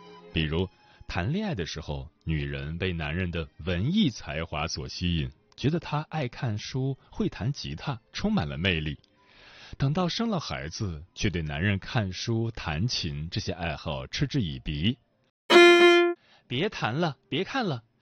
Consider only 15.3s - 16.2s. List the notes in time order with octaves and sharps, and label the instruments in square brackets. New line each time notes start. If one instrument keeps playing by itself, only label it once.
[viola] F4